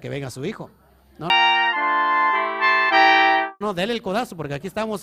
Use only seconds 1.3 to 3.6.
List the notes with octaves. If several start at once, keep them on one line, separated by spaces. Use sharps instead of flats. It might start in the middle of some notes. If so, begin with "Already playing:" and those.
Already playing: A#3 F4 G5 A#5
A3 D4 F4 A5 C6
A3 E4 G4
A5 C6
A3 E4 G4 G5 A#5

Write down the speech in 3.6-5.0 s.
no, dele el codazo, porque aquí estamos,